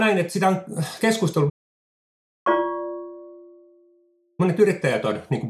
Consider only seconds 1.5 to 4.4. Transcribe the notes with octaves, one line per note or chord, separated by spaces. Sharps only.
F4 D5 C#6